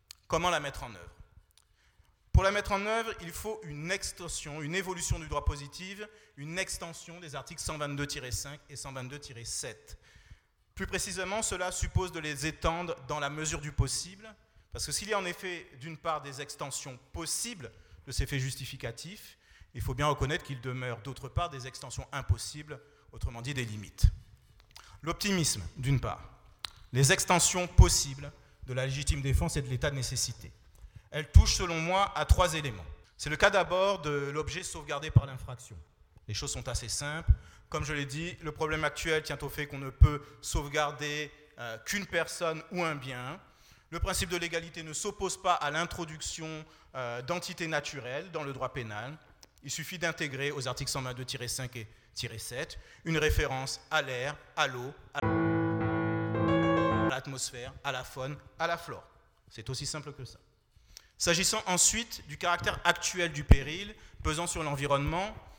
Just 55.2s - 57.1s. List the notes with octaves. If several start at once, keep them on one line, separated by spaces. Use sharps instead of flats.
A2 E3 B4
A2 E3
E3 C5
A2
C#5
C#5
C5
A2 E3